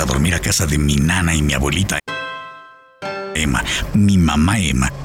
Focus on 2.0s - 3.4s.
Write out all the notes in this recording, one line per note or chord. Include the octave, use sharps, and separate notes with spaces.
C5 E5
G3 A5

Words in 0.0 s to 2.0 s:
a dormir a casa de mi nana y mi abuelita